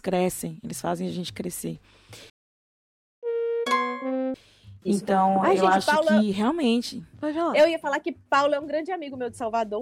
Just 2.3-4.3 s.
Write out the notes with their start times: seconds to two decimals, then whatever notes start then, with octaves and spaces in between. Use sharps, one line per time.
3.24 A#4
3.66 B3 C#5 C6
4.02 C4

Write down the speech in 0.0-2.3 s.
crescem, eles fazem a gente crescer.